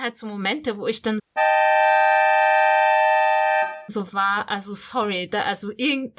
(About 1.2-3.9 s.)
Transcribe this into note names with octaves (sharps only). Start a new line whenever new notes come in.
D#5 G5 A5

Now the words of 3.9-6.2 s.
so war, also sorry, da, also irgend,